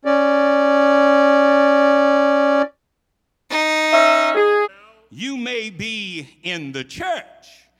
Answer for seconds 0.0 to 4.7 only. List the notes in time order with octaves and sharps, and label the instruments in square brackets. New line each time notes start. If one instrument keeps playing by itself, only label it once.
[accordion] C#4 D5
[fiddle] D#4
[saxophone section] C#4 E5
G#4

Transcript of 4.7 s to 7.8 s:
you may be in the church,